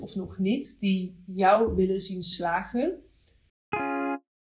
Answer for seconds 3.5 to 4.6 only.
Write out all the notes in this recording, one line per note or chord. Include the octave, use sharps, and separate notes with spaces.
C#4 F4 G#4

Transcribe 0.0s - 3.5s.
of nog niet, die jou willen zien slagen.